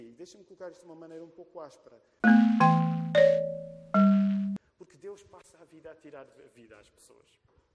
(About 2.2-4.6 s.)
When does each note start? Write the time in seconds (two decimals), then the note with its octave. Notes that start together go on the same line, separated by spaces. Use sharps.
2.24 A3 B3
2.60 E3 G5
3.15 C#5 D5
3.94 G3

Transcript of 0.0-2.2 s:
E deixa-me colocar isto de uma maneira um pouco áspera.